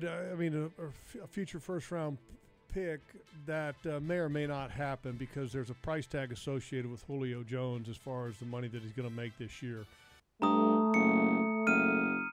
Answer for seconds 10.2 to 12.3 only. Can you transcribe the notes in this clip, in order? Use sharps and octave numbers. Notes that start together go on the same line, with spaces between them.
G2 A3 A#5 D#6
F#1 C#7
F#1 F6 D#7